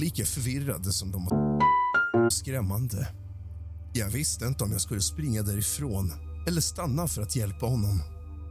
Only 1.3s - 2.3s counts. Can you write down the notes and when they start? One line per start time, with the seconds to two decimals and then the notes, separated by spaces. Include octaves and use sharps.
1.31 D2
1.60 B5
1.94 F6
2.14 A#2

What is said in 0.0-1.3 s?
lika förvirrade som de var